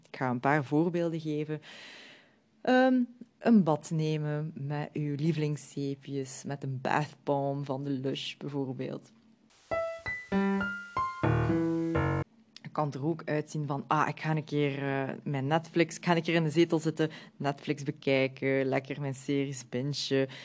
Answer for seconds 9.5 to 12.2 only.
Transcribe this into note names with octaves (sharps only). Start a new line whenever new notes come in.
E5
B6
G3
F6
C6
D#1
E3
F#1